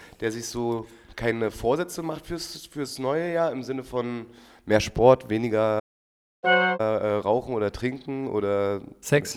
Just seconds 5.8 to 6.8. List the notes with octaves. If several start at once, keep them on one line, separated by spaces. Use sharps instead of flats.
F#3 C5 F#5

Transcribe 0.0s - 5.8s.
der sich so keine Vorsätze macht fürs, fürs neue Jahr im Sinne von mehr Sport, weniger